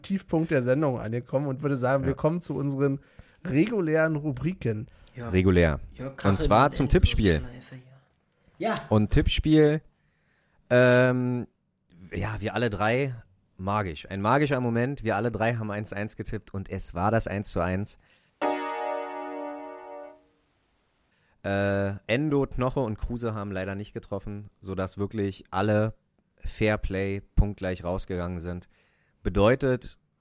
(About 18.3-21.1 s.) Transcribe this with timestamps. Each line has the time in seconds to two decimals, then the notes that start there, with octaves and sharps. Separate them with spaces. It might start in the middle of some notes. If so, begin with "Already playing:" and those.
18.42 D4 F#4 A#4 D#5 G#5